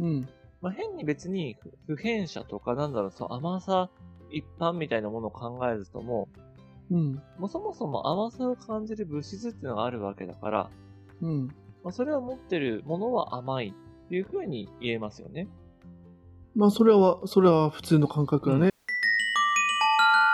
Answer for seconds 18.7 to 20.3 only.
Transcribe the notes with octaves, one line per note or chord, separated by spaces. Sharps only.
B6
A#6
F#7
D6
D#7
F#7
A5
F6
F#6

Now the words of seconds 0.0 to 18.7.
うん。まあ、変に別に不不変者とかなんだろう、そう甘さ一般みたいなものを考えずとも、うん。もうそもそも甘さを感じる物質っていうのがあるわけだから、うん。まあ、それを持ってるものは甘いっていうふうに言えますよね。まあ、それは、それは普通の感覚だね。